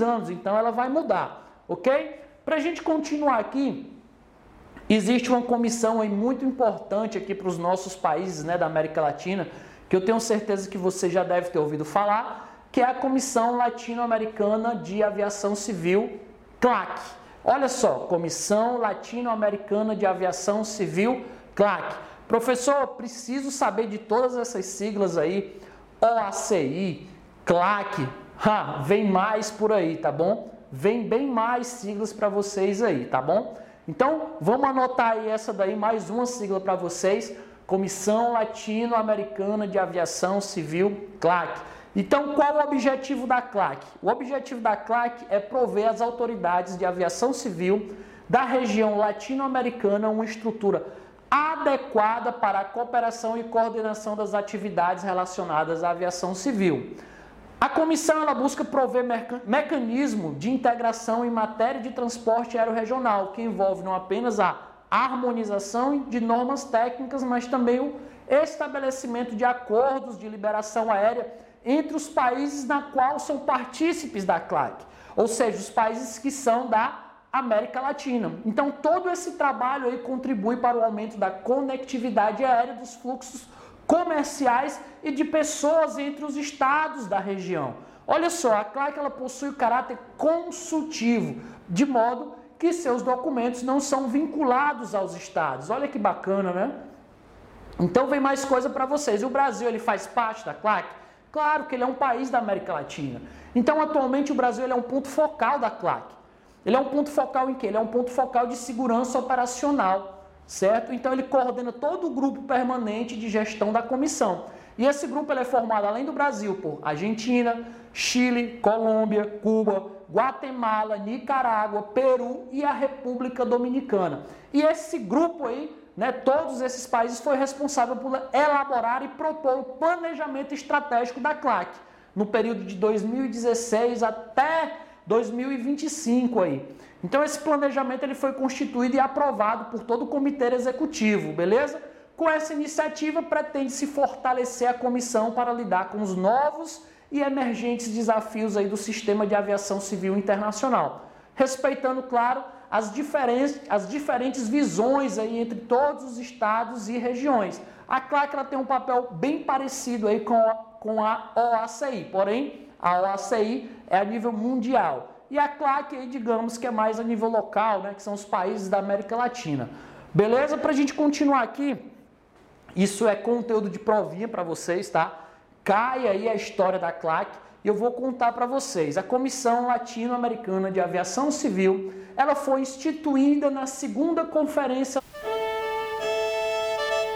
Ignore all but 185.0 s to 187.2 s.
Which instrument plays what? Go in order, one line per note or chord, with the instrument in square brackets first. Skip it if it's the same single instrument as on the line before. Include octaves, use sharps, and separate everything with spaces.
[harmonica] D5
[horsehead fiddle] A4 [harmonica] E5
[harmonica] D5
[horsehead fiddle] A4 [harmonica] E5
[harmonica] D5
E5